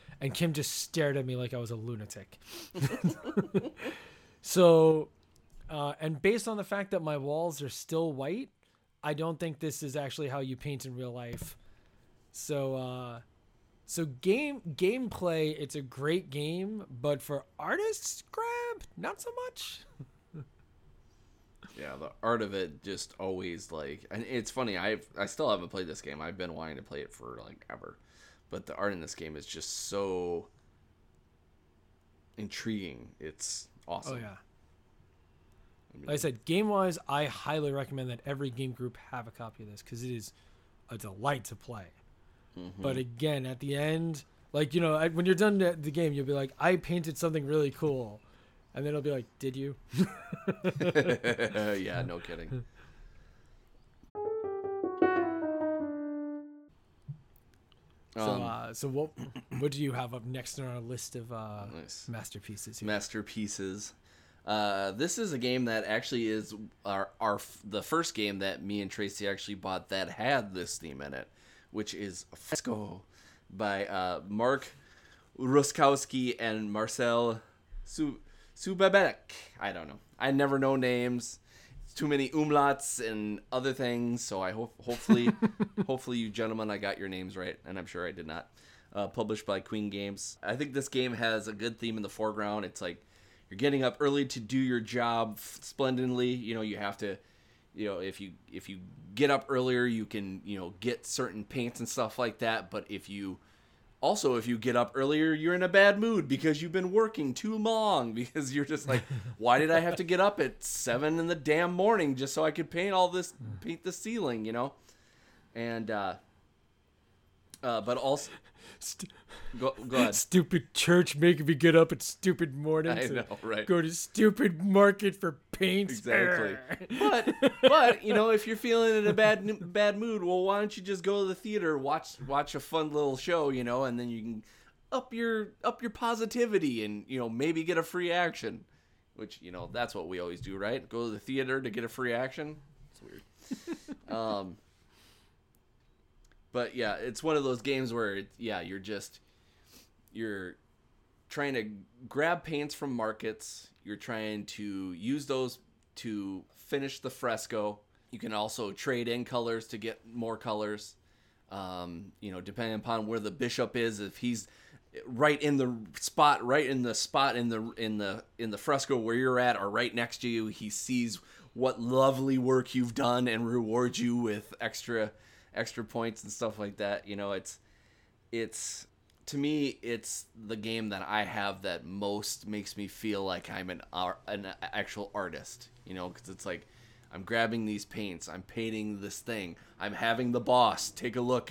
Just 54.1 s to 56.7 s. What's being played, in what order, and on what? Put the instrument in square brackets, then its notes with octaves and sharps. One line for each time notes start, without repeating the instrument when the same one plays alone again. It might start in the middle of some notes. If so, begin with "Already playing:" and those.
[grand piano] G#4
A4
G4
G4
F#4
F#4
F4
E4
D#4
D#4
D4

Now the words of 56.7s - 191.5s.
so, Um, uh, so what what do you have up next on our list of uh, Nice. masterpieces? Here? masterpieces. Uh, this is a game that actually is our, our f- the first game that me and Tracy actually bought that had this theme in it, which is Fresco by uh, Mark Ruskowski and Marcel Su- Subabek. I don't know. I never know names. It's too many umlauts and other things. So I hope hopefully hopefully you gentlemen I got your names right, and I'm sure I did not. Uh, published by Queen Games. I think this game has a good theme in the foreground. It's like you're getting up early to do your job splendidly. You know, you have to, you know, if you if you get up earlier, you can you know get certain paints and stuff like that. But if you also if you get up earlier, you're in a bad mood because you've been working too long. Because you're just like, why did I have to get up at seven in the damn morning just so I could paint all this paint the ceiling? You know, and uh, uh, but also St- go go ahead. stupid church making me get up at stupid mornings. I know, right? Go to stupid market for paints. Exactly. but but you know, if you're feeling in a bad bad mood, well, why don't you just go to the theater, watch watch a fun little show, you know, and then you can up your up your positivity and you know maybe get a free action, which you know that's what we always do, right? Go to the theater to get a free action. It's weird. um, but yeah, it's one of those games where it, yeah, you're just you're trying to grab paints from markets. You're trying to use those to finish the fresco. You can also trade in colors to get more colors. Um, you know, depending upon where the bishop is, if he's right in the spot, right in the spot in the in the in the fresco where you're at, or right next to you, he sees what lovely work you've done and rewards you with extra extra points and stuff like that. You know, it's it's to me it's the game that I have that most makes me feel like I'm an an actual artist. You know, because it's like I'm grabbing these paints, I'm painting this thing, I'm having the boss take a look